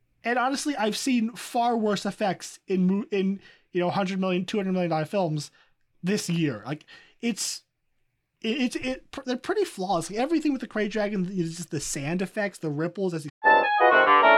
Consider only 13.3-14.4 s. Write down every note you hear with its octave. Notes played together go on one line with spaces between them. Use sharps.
C#2 G2 G#3 C4 A5
G#5
F4 F#4 G#4 B4 D#5
C3 D#3 A3 C4 F4 F#4
G2 D3
A3 C#4 D4 E4 A4 A#4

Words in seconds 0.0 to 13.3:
And honestly, I've seen far worse effects in in you know 100 million 200 million dollar films this year. Like it's it's it, it, they're pretty flawless. Like everything with the Krayt Dragon is just the sand effects, the ripples as he